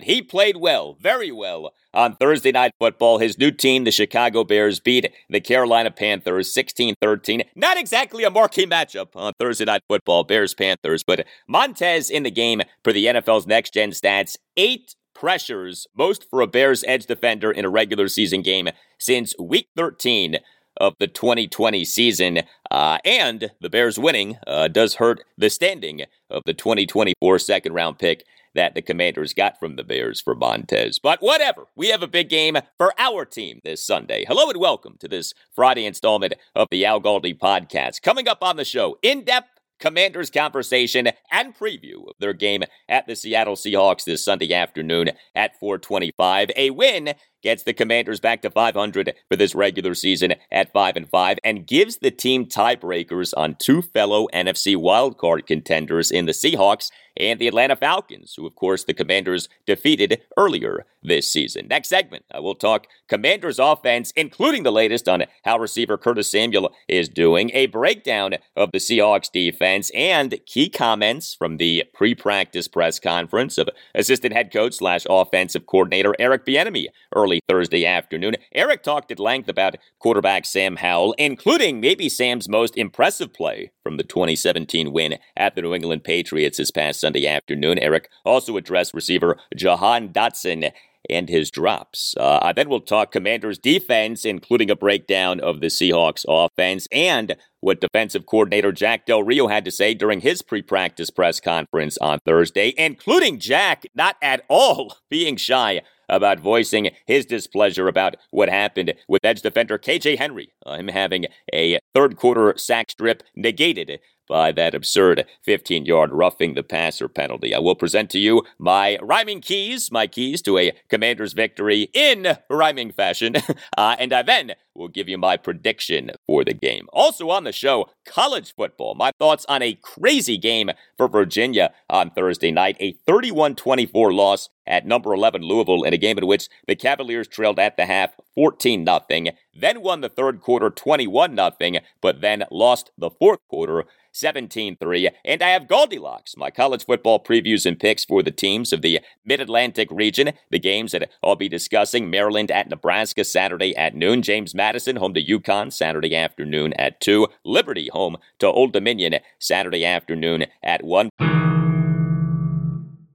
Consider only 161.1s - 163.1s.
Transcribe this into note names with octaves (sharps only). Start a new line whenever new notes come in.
C#2 D#3 E3 G#3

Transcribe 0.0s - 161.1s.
He played well, very well, on Thursday Night Football. His new team, the Chicago Bears, beat the Carolina Panthers 16 13. Not exactly a marquee matchup on Thursday Night Football, Bears Panthers, but Montez in the game for the NFL's next gen stats. Eight pressures, most for a Bears edge defender in a regular season game since week 13 of the 2020 season. Uh, and the Bears winning uh, does hurt the standing of the 2024 second round pick that the Commanders got from the Bears for Montez. But whatever, we have a big game for our team this Sunday. Hello and welcome to this Friday installment of the Al Galdi podcast. Coming up on the show, in depth Commanders conversation and preview of their game at the Seattle Seahawks this Sunday afternoon at 425. A win gets the Commanders back to 500 for this regular season at 5 and 5 and gives the team tiebreakers on two fellow NFC wildcard contenders in the Seahawks and the Atlanta Falcons, who of course the Commanders defeated earlier this season. Next segment, I will talk Commanders offense, including the latest on how receiver Curtis Samuel is doing, a breakdown of the Seahawks defense, and key comments from the pre-practice press conference of assistant head coach slash offensive coordinator Eric Bieniemy early Thursday afternoon. Eric talked at length about quarterback Sam Howell, including maybe Sam's most impressive play from the 2017 win at the New England Patriots this past Sunday afternoon. Eric also addressed receiver Jahan Dotson and his drops. Uh, then we'll talk Commanders defense, including a breakdown of the Seahawks offense and what defensive coordinator Jack Del Rio had to say during his pre-practice press conference on Thursday, including Jack not at all being shy about voicing his displeasure about what happened with edge defender KJ Henry, uh, him having a third quarter sack strip negated by that absurd 15 yard roughing the passer penalty. I will present to you my rhyming keys, my keys to a commander's victory in rhyming fashion, uh, and I then will give you my prediction for the game. Also on the show, college football. My thoughts on a crazy game for Virginia on Thursday night, a 31 24 loss at number 11 Louisville in a game in which the Cavaliers trailed at the half 14 0, then won the third quarter 21 0, but then lost the fourth quarter 17 3. And I have GaldiLocks, my college football previews and picks for the teams of the Mid Atlantic region. The games that I'll be discussing Maryland at Nebraska Saturday at noon, James Madison home to UConn Saturday afternoon at 2, Liberty home to Old Dominion Saturday afternoon at 1,